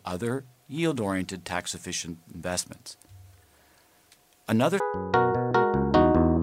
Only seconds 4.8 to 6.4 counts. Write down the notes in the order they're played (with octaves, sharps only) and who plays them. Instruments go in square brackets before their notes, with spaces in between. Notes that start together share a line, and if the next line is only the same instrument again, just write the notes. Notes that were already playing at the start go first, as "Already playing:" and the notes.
Already playing: [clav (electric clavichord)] G#4 B4
F#2
B2 F#4 A#4
B2
G#3 F#4 A#4
C#2
E2 D#4 F#4
E2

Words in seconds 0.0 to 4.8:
other yield oriented tax efficient investments. Another